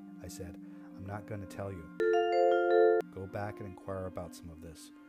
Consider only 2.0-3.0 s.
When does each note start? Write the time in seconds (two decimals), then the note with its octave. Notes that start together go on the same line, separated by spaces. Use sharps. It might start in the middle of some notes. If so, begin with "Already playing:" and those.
Already playing: F4 A4
2.13 F5
2.32 C5
2.52 F4
2.71 A4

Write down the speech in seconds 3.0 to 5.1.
Go back and inquire about some of this.